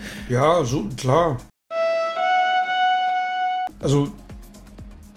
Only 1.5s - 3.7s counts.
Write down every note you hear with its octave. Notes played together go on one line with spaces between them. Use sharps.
E5
F#5
F#5
F#5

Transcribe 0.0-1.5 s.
Ja, so klar.